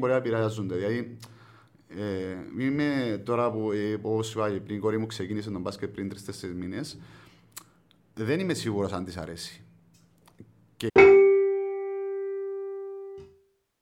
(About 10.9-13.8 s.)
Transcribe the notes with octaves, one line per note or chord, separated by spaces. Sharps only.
G4 C#7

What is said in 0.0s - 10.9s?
μπορεί να επηρεάζονται. Δηλαδή, ε, είμαι τώρα που, ε, όπως είπα πριν, η κόρη μου ξεκίνησε τον μπάσκετ πριν τρει-τέσσερι μήνες δεν είμαι σίγουρος αν της αρέσει. Και